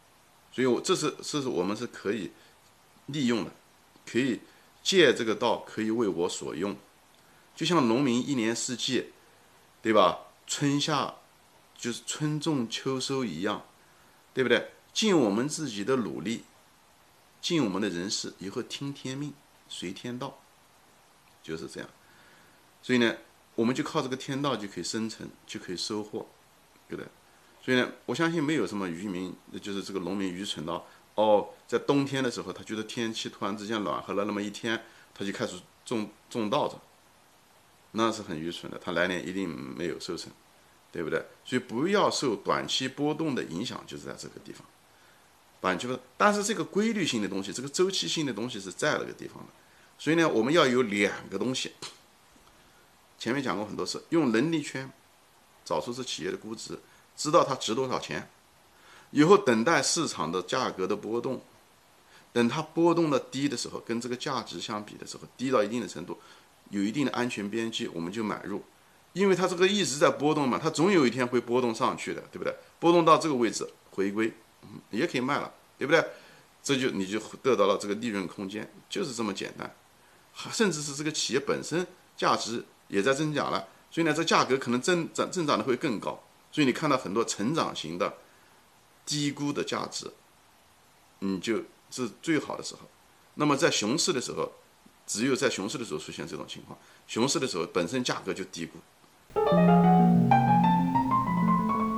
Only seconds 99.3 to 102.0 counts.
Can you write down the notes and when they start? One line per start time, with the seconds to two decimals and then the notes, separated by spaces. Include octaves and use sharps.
99.36 G#4 A4
99.47 D5
99.52 F3
99.57 D#5
99.68 G#4 F5
99.84 F3 F#5
99.99 A#3
100.15 C3
100.31 A#3 G5
100.47 F3 G#5
100.63 C4 A5
100.80 C4
100.95 B2 A#5
101.10 G#3 C6
101.27 F3 B5
101.37 B5
101.43 A3
101.48 C6
101.59 A3
101.69 C#6
101.75 A3
101.80 C#6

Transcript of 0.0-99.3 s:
所以，我这是这是我们是可以利用的，可以借这个道可以为我所用，就像农民一年四季，对吧？春夏就是春种秋收一样，对不对？尽我们自己的努力。尽我们的人事，以后听天命，随天道，就是这样。所以呢，我们就靠这个天道就可以生存，就可以收获，对不对？所以呢，我相信没有什么渔民，就是这个农民愚蠢到哦，在冬天的时候，他觉得天气突然之间暖和了那么一天，他就开始种种稻子，那是很愚蠢的，他来年一定没有收成，对不对？所以不要受短期波动的影响，就是在这个地方。板球，但是这个规律性的东西，这个周期性的东西是在那个地方的，所以呢，我们要有两个东西。前面讲过很多次，用能力圈找出这企业的估值，知道它值多少钱，以后等待市场的价格的波动，等它波动的低的时候，跟这个价值相比的时候，低到一定的程度，有一定的安全边际，我们就买入，因为它这个一直在波动嘛，它总有一天会波动上去的，对不对？波动到这个位置回归。也可以卖了，对不对？这就你就得到了这个利润空间，就是这么简单。甚至是这个企业本身价值也在增长了，所以呢，这价格可能增长增长的会更高。所以你看到很多成长型的低估的价值，你就是最好的时候。那么在熊市的时候，只有在熊市的时候出现这种情况。熊市的时候本身价格就低估。